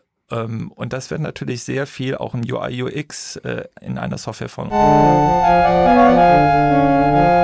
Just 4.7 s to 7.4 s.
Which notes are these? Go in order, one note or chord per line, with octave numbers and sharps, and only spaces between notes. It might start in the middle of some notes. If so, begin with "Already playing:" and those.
Already playing: G#3 F#5 A5
D3
F3
F3
F3 F5 G#5
F3 D5 F#5
B3 F5 G#5
C#5 F5
F3 D5 F#5
F5 G#5
D3
D3
C#4
D3
F3 F5 G#5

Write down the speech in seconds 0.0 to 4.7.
und das wird natürlich sehr viel auch im UI UX äh, in einer Software von